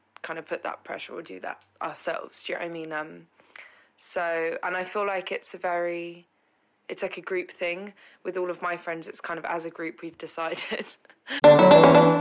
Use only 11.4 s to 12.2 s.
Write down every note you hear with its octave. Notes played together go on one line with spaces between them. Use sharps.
D3 D4
F#3 E4
E3 D4
C#4
D4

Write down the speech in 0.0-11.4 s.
kind of put that pressure or do that ourselves. Do you know what I mean? Um, so, and I feel like it's a very, it's like a group thing with all of my friends. It's kind of as a group we've decided